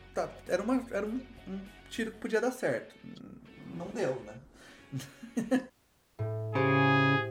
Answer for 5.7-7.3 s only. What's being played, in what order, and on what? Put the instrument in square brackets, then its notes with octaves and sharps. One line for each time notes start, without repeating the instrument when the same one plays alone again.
[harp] A2
[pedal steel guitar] C#3 [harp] G4 C5 [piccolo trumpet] G#4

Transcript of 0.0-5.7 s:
tá- era uma, era um, um tiro que podia dar certo. Não deu, né?